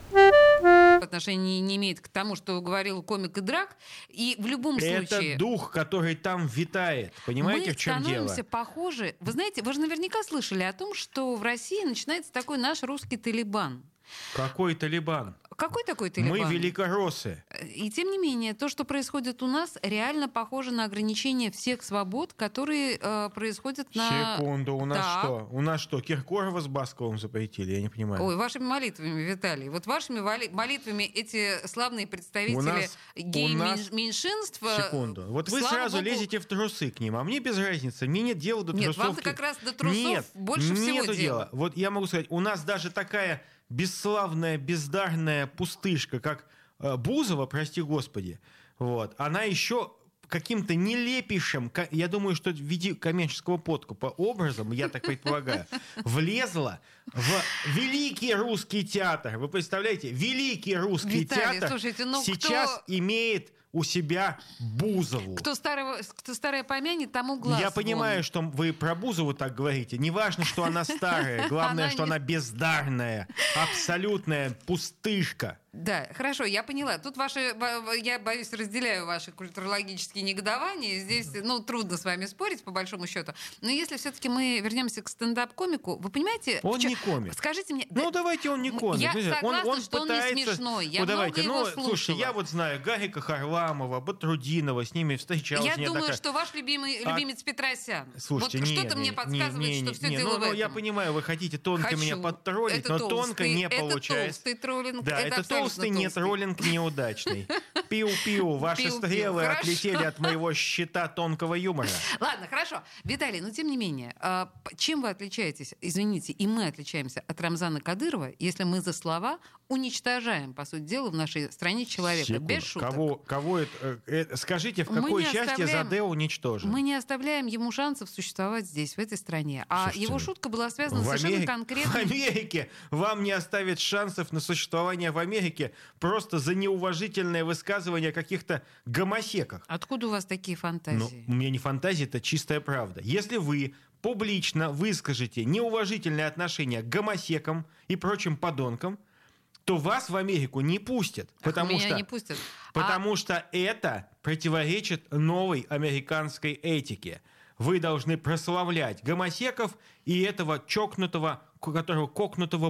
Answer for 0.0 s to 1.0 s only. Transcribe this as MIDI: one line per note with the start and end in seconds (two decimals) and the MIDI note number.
0.14 0.31 67
0.32 0.56 74
0.62 0.96 65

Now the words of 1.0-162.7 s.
отношения не, не имеет к тому, что говорил комик и драк. И в любом Это случае... дух, который там витает. Понимаете, мы в чем дело? становимся похожи. Вы знаете, вы же наверняка слышали о том, что в России начинается такой наш русский талибан. Какой Талибан? Какой такой талибан? Мы великороссы. И тем не менее, то, что происходит у нас, реально похоже на ограничение всех свобод, которые э, происходят на... Секунду, у нас Так. что? У нас что, Киркорова с Басковым запретили? Я не понимаю. Ой, вашими молитвами, Виталий. Вот вашими молитвами эти славные представители У нас- у нас- гей-меньшинств... Секунду. Вот вы сразу богу, лезете в трусы к ним, а мне без разницы. Мне нет дела до Нет, трусов. вам-то как раз до трусов нет, больше всего нету дела. дела. Вот я могу сказать, у нас даже такая бесславная, бездарная пустышка, как э, Бузова, прости господи, вот, она еще каким-то нелепейшим, я думаю, что в виде коммерческого подкупа образом, я так предполагаю, влезла в великий русский театр. Вы представляете, великий русский Виталий, театр слушайте, ну сейчас кто- имеет у себя Бузову. Кто, старого, кто старое помянет, тому глаз Я вон. понимаю, что вы про Бузову так говорите. Не важно, что она старая, главное, Она что не- она бездарная, абсолютная пустышка. Да, хорошо, я поняла. Тут ваши, я боюсь, разделяю ваши культурологические негодования. Здесь, ну, трудно с вами спорить, по большому счету. Но если все-таки мы вернемся к стендап-комику, вы понимаете... Он чё- не комик. Скажите мне... Ну, да- давайте он не комик. я Ну, он, согласна, он что он не пытается... смешной. Я ну, давайте, много ну, его слушайте, слушала. я вот знаю Гарика Харламова, Батрудинова, с ними встречался. Я думаю, неоднократно. что ваш любимый, А- любимец Петросян. Слушайте, вот что-то не, мне не, подсказывает, не, что не, все не, дело ну, в ну, этом. я понимаю, вы хотите тонко Хочу. меня подтроллить, Это но толстый, тонко не это получается. толстый троллинг, Да, это это, абсолютно толстый, не толстый. троллинг неудачный. Пиу-пиу, ваши Пиу-пиу, стрелы хорошо. отлетели от моего щита тонкого юмора. Ладно, хорошо. Виталий, но тем не менее, а, чем вы отличаетесь, извините, и мы отличаемся от Рамзана Кадырова, если мы за слова уничтожаем, по сути дела, в нашей стране человека, Секунду. без шуток. Кого, кого это, э, э, скажите, в какой части Заде уничтожен? Мы не оставляем ему шансов существовать здесь, в этой стране. А Слушайте, его шутка была связана в, совершенно Америке, конкретно. в Америке вам не оставит шансов на существование в Америке просто за неуважительное высказывание о каких-то гомосеках. Откуда у вас такие Ну, фантазии? у меня не фантазия, это чистая правда. Если вы публично выскажете неуважительное отношение к гомосекам и прочим подонкам, то вас в Америку не пустят. Ах, Потому меня что, не пустят. потому что это противоречит новой американской этике. Вы должны прославлять гомосеков и этого чокнутого, которого кокнутого